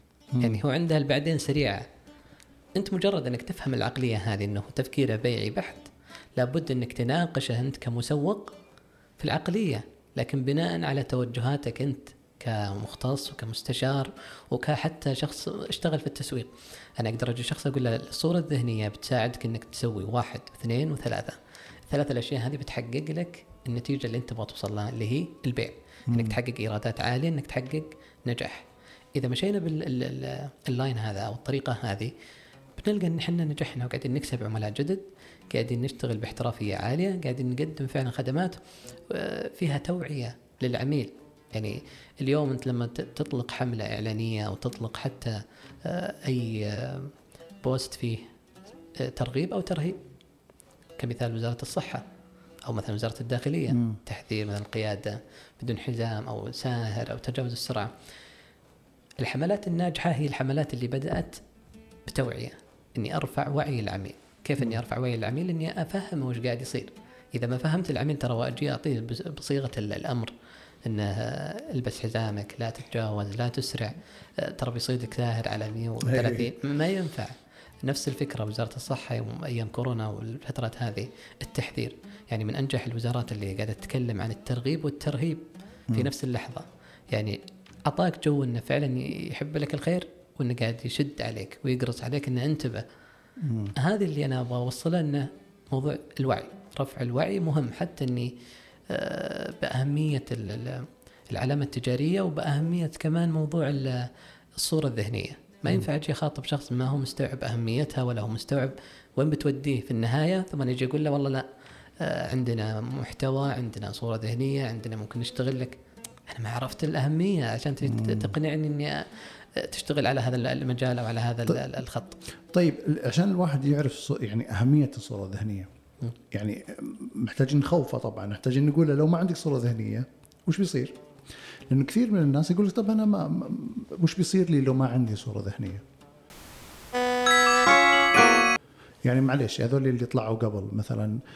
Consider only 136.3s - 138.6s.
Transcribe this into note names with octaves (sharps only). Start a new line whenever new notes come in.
B3
E6 G#6 B6
D6
C#4 F4 C#5 B6 C#7
F#7
E2 A#3 F#4 D5 C#6 D#7